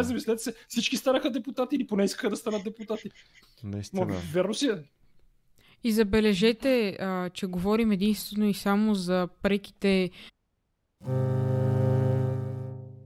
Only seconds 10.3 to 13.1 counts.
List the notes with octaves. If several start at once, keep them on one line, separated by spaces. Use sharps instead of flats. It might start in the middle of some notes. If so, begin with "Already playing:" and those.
G#2 C3